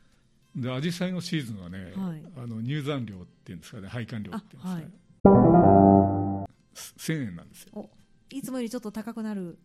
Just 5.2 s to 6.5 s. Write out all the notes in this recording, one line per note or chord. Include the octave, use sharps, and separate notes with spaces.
G3
B2
E3
F3
G2